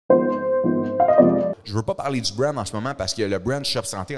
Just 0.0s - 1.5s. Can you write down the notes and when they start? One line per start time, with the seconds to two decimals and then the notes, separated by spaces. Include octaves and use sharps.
0.09 G#1 G#2 F3 G#3 B3 C5
0.64 G#1 G#2 F3 G#3 B3
1.00 F5
1.08 D#5
1.18 F2 C3 F3 G#3 D5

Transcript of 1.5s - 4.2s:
Je veux pas parler du brand en ce moment parce que le brand Shop Santé